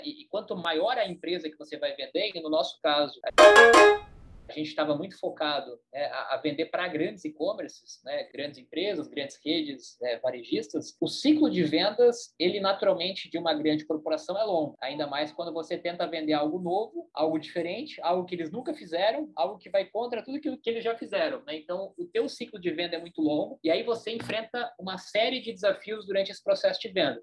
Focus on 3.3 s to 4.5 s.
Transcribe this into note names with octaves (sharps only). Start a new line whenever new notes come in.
F4 D#5
G#4
A#3 C#5
F4 D#5
G#4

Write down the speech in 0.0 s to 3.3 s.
E, e, quanto maior a empresa que você vai vender, e no nosso caso, a